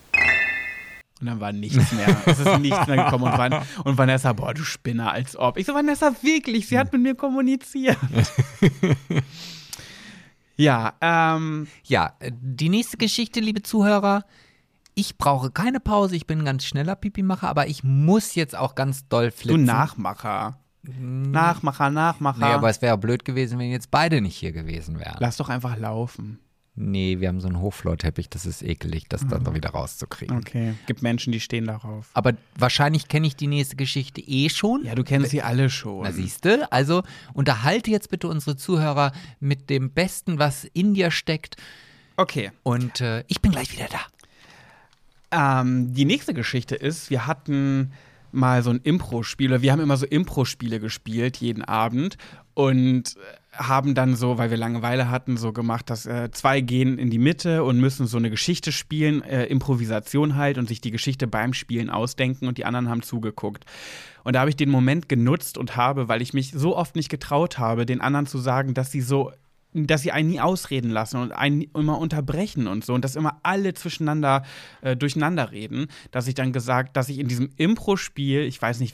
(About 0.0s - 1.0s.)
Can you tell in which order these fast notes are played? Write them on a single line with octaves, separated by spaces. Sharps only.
D#7 C7 B6 E7 A6